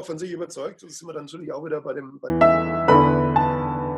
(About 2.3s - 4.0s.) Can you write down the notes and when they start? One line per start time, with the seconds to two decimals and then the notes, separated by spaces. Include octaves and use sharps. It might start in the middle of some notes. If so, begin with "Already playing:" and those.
Already playing: E2 E3
2.41 E5 E6
2.88 E2 D3 B4 B5
3.36 A5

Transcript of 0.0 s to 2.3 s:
auch von sich überzeugt. Das sind wir dann natürlich auch wieder bei dem, bei